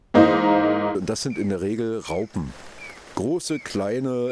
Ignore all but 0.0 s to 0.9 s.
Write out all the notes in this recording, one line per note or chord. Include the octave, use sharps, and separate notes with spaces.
G#2 E3 A#3 D#4 C5 D#5